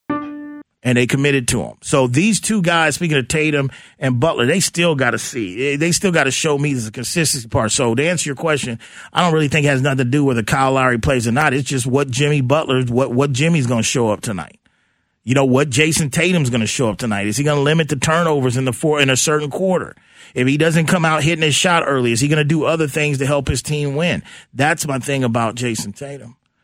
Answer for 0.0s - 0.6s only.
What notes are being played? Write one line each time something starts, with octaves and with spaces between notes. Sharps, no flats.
D4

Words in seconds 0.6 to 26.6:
and they committed to him. So these two guys, speaking of Tatum and Butler, they still got to see. They still got to show me the consistency part. So to answer your question, I don't really think it has nothing to do with whether Kyle Lowry plays or not. It's just what Jimmy Butler, what what Jimmy's going to show up tonight. You know what Jayson Tatum's going to show up tonight. Is he going to limit the turnovers in the four in a certain quarter? If he doesn't come out hitting his shot early, is he going to do other things to help his team win? That's my thing about Jayson Tatum.